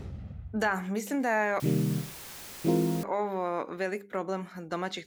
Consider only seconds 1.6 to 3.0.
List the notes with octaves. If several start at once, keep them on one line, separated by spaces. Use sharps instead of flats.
C3 D#3 G3 A#3
E3 G#3 C4 F4 A#4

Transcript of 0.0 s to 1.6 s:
Da, mislim da je